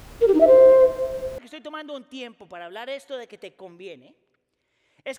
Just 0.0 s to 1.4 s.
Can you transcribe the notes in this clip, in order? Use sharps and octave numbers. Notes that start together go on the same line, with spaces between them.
A#4
G4
D#4
E5
C5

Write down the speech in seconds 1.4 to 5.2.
que estoy tomando un tiempo para hablar esto de que te conviene es